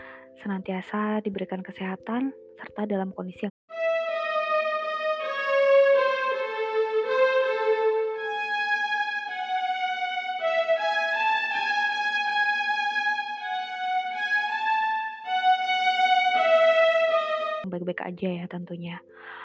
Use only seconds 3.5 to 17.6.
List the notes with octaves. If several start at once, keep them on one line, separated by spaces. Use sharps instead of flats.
E5
D#5
D#5
C#5
C5
A4
C5
A4
G#5
F#5
E5
G#5
A5
G#5
G#5
G#5
F#5
G#5
A5
F#5
F#5
E5
D#5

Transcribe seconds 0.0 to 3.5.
senantiasa diberikan kesehatan serta dalam kondisi